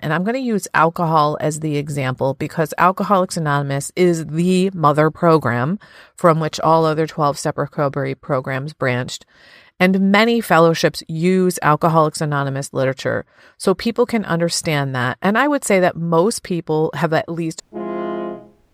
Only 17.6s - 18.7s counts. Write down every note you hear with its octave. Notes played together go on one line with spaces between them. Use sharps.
C3 F3 G#3 E4 F4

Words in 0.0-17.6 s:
and I'm going to use alcohol as the example because Alcoholics Anonymous is the mother program from which all other 12 step recovery programs branched. And many fellowships use Alcoholics Anonymous literature so people can understand that. And I would say that most people have at least